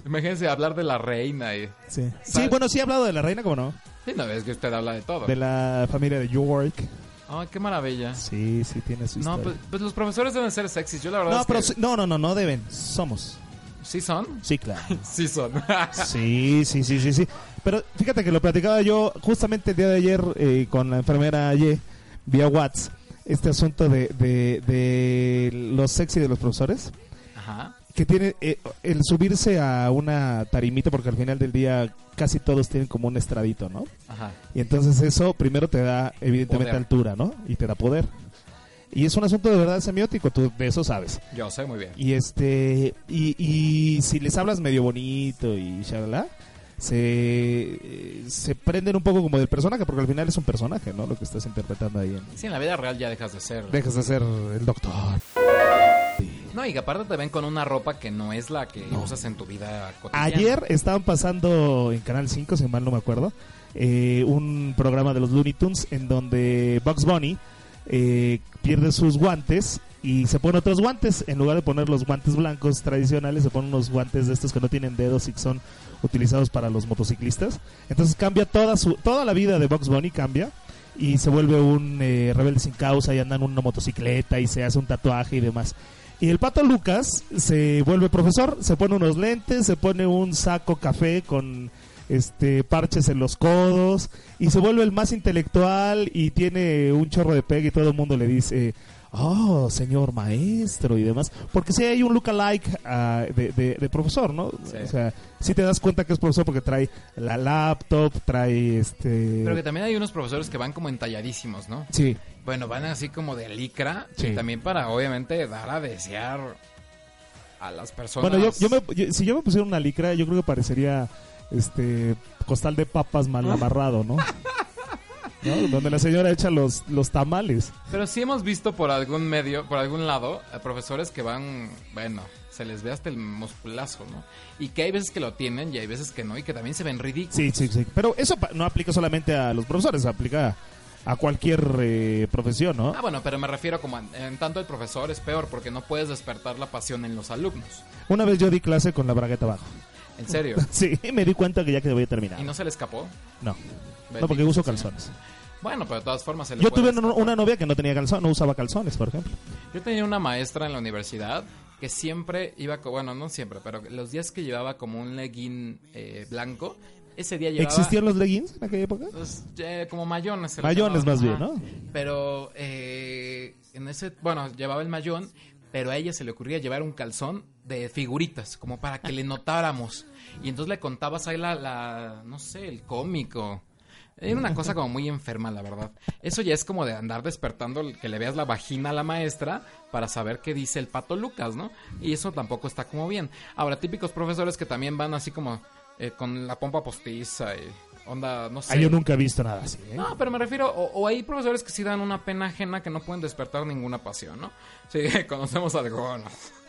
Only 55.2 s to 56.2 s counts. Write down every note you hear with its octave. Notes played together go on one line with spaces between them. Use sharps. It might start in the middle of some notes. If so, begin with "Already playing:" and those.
B4
C#5
D#5
F5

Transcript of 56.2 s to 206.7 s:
Y... No, y aparte te ven con una ropa que no es la que usas en tu vida cotidiana. Ayer estaban pasando en Canal 5, si mal no me acuerdo, eh, un programa de los Looney Tunes en donde Bugs Bunny eh, pierde sus guantes y se pone otros guantes. En lugar de poner los guantes blancos tradicionales, se pone unos guantes de estos que no tienen dedos y que son utilizados para los motociclistas. Entonces cambia toda su toda la vida de Bugs Bunny cambia y se vuelve un eh, rebelde sin causa y anda en una motocicleta y se hace un tatuaje y demás. Y el pato Lucas se vuelve profesor, se pone unos lentes, se pone un saco café con este parches en los codos y se vuelve el más intelectual y tiene un chorro de pega y todo el mundo le dice, oh, señor maestro y demás. Porque si hay un lookalike ah, de, de, de profesor, ¿no? Sí. O sea, si te das cuenta que es profesor porque trae la laptop, trae este... Pero que también hay unos profesores que van como entalladísimos, ¿no? Sí, Bueno, van así como de licra. Sí. Y también para, obviamente, dar a desear a las personas. Bueno, yo, yo me, yo- si yo me pusiera una licra, yo creo que parecería este costal de papas mal amarrado, ¿no? ¿No? Donde la señora echa los, los tamales. Pero sí hemos visto por algún medio, por algún lado, a profesores que van, bueno, se les ve hasta el musculazo, ¿no? Y que hay veces que lo tienen y hay veces que no, y que también se ven ridículos. Sí, sí, sí. Pero eso no aplica solamente a los profesores, aplica a cualquier eh, profesión, ¿no? Ah, bueno, pero me refiero como en, en tanto el profesor es peor porque no puedes despertar la pasión en los alumnos. Una vez yo di clase con la bragueta abajo. En serio. Sí, me di cuenta que ya que voy a terminar. ¿Y no se le escapó? No, no porque uso calzones. Bueno, pero de todas formas se le Yo tuve una, una novia que no tenía calzones, no usaba calzones, por ejemplo. Yo tenía una maestra en la universidad que siempre iba, bueno, no siempre, pero los días que llevaba como un legging eh, blanco, ese día llevaba... ¿Existían los leggings en aquella época? pues, eh, como mayones. Mayones más bien. ¿no? Pero eh, en ese, bueno, llevaba el mayón, pero a ella se le ocurría llevar un calzón de figuritas, como para que le notáramos. Y entonces le contabas ahí la, la no sé, el cómico. Era una cosa como muy enferma, la verdad. Eso ya es como de andar despertando, que le veas la vagina a la maestra para saber qué dice el pato Lucas, ¿no? Y eso tampoco está como bien. Ahora, típicos profesores que también van así como eh, con la pompa postiza y onda, no sé. Ah, yo nunca he visto nada así. ¿eh? No, pero me refiero, o, o hay profesores que sí dan una pena ajena que no pueden despertar ninguna pasión, ¿no? Sí, conocemos algunos.